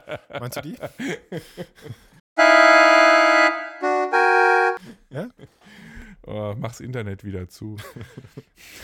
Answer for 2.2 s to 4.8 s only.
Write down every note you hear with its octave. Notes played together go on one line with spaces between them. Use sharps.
D#4 E4 E5 F5 G#5 F#6
D4 F#4
F#4 A#4 G5 G#5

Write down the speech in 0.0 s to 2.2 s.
meinst du die?